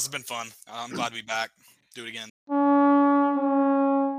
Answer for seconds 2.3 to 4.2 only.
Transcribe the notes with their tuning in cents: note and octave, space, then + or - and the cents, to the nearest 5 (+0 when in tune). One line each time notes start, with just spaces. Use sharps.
C#4 +40
C#4 -10